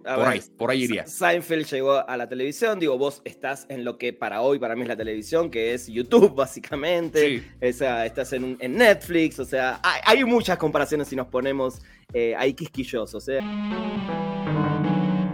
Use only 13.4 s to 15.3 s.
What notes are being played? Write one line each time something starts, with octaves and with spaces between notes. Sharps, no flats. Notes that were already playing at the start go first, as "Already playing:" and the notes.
Already playing: G#3
F#3 A3
G#3
G3
E3
D#3
D3
D#3
E3 F#3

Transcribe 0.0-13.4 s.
A por ver, ahí, por ahí iría. Seinfeld llegó a la televisión. Digo, vos estás en lo que para hoy, para mí es la televisión, que es YouTube, básicamente. Sí. Esa, estás en, en Netflix. O sea, hay, hay muchas comparaciones si nos ponemos eh, ahí quisquillosos, ¿eh?